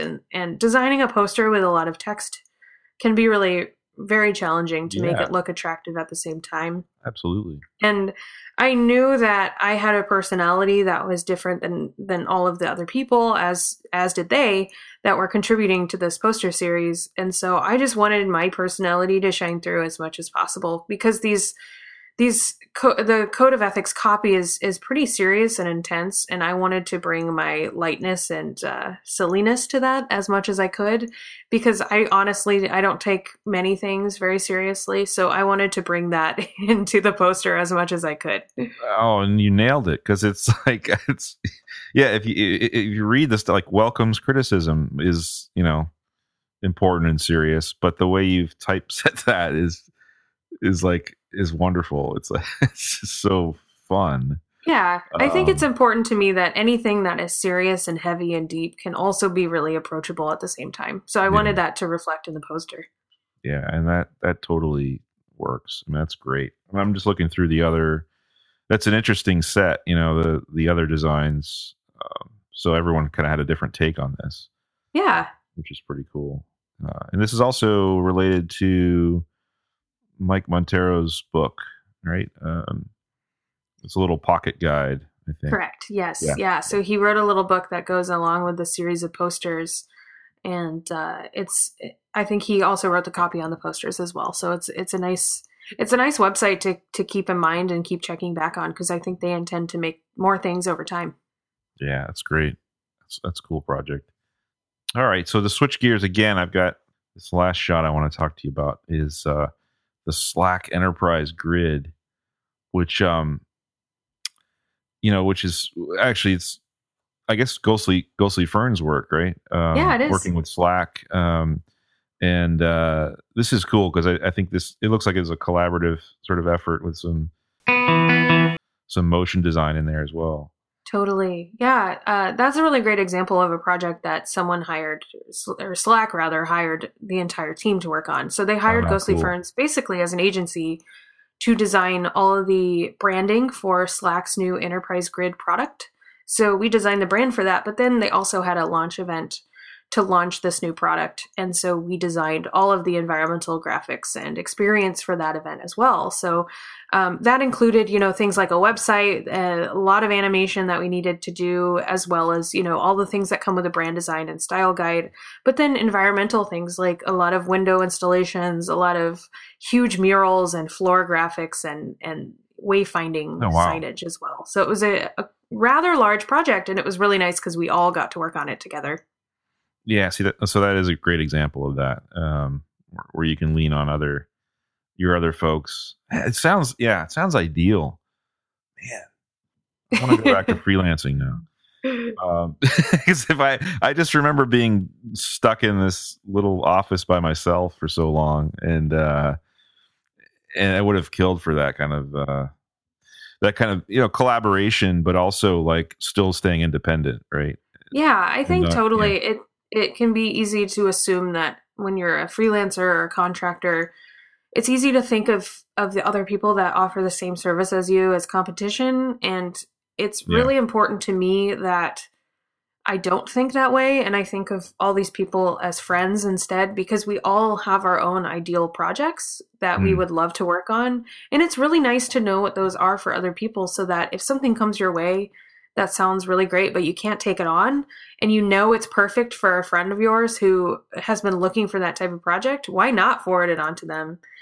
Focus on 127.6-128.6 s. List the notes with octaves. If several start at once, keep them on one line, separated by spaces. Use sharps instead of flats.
B3
E3
B3
E3